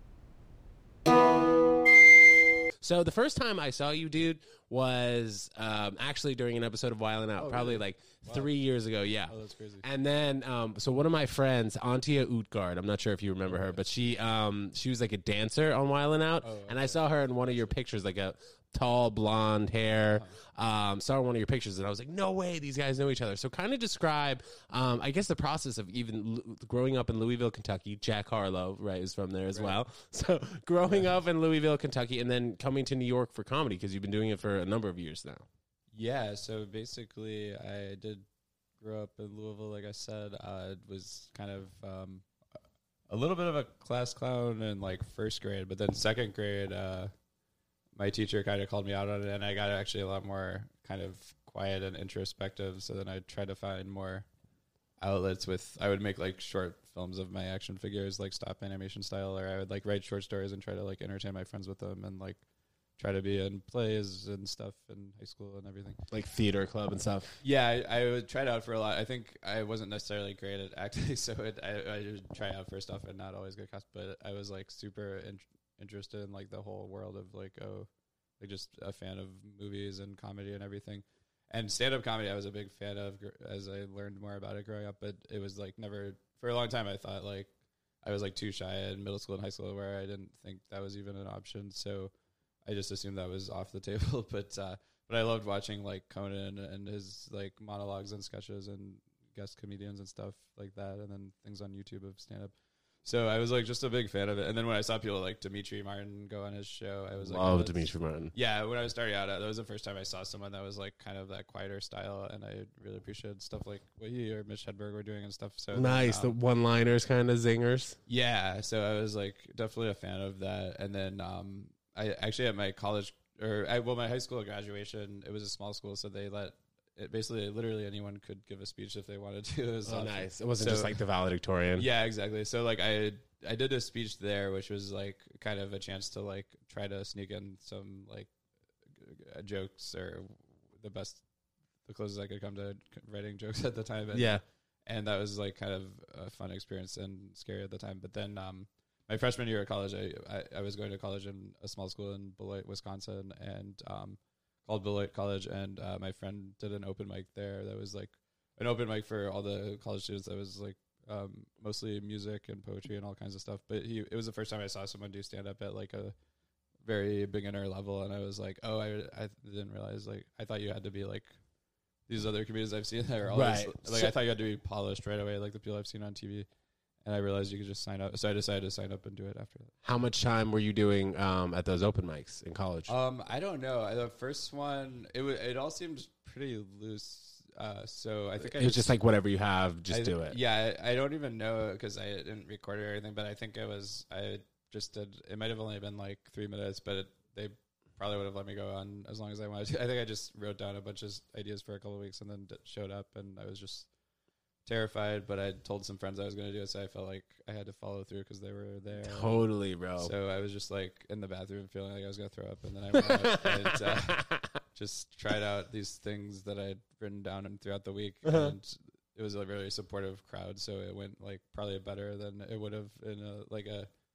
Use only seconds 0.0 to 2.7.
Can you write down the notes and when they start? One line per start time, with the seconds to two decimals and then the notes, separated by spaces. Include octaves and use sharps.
1.06 E3 B3
1.86 C7